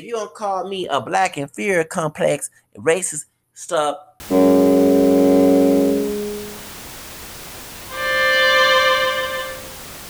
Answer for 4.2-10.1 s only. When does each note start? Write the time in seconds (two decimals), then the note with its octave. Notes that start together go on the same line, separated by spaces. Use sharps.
4.31 F#2 G#3
7.95 C5 D5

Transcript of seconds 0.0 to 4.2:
you don't call me a black inferior complex racist stuff,